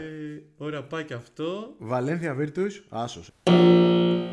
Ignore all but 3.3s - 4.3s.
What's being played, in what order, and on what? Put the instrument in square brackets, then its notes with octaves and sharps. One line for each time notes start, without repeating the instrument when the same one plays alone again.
[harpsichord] A#1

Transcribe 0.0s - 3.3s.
Ε, ωραία, πάει και αυτό. Βαλένθια Βίρτους, άσος.